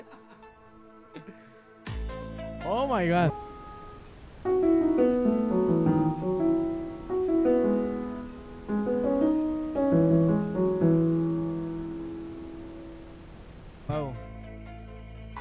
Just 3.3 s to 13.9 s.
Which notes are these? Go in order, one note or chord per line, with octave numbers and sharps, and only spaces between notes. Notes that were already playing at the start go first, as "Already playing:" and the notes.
Already playing: G#4
F#4
E4
D#4
B3
A3
F#3
E3
D#3
F#3
E4
F#4
E4
B3
G#3
G#3
B3
C#4
D#4
C#4
E3
E3
G#3
F#3
E3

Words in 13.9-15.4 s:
Wow.